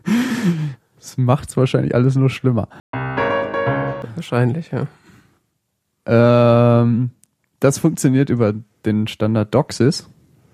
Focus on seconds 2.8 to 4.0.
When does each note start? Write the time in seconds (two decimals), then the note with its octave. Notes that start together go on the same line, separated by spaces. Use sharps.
2.93 C2
3.17 G#1 A#4 C#5
3.30 A#4 C#5
3.42 G#1
3.54 A#4 C#5
3.66 C#2